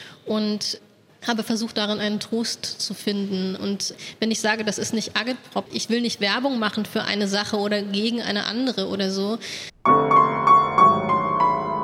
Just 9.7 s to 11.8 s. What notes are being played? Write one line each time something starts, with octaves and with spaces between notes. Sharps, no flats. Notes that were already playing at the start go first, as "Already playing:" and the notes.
F1 F2 D3 C#6
C#6
C6
C#6
A1 G#2 D#3 F#3 C#6
C6
B5